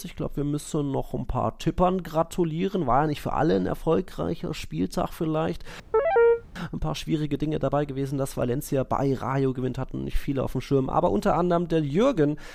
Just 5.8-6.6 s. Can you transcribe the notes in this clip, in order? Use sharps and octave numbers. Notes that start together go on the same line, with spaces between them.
A4
C#5
E5
G5
A#4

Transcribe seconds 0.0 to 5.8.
Ich glaube, wir müssen noch ein paar Tippern gratulieren. War ja nicht für alle ein erfolgreicher Spieltag vielleicht.